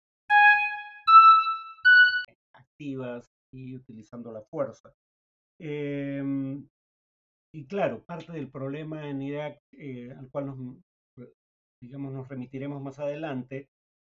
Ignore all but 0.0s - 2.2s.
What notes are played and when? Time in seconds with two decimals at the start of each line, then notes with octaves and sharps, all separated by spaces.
0.30 G#5
1.07 E6
1.85 F#6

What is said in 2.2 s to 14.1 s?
activas y utilizando la fuerza. Em, y claro, parte del problema en Irak, al cual digamos, nos remitiremos más adelante,